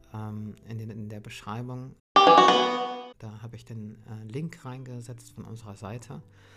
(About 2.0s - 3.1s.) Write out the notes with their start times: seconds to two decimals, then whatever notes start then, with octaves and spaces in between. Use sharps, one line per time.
2.16 G4
2.27 E3
2.38 F#4
2.48 B3